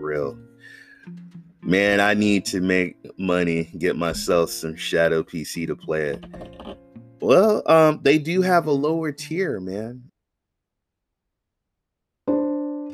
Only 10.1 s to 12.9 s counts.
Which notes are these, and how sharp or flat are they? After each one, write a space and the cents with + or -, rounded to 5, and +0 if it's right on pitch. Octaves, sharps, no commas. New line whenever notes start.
D4 +0 C5 +0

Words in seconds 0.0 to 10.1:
real. Man, I need to make money, get myself some Shadow PC to play it. Well, um, they do have a lower tier, man.